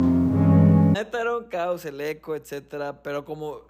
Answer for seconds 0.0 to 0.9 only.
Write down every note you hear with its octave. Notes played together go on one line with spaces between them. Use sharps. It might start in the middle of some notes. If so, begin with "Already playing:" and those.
Already playing: F2 C3 D#3 C4
G2 E3 G#3 C#4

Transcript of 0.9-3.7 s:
neta era un caos, el eco, etcétera. Pero como,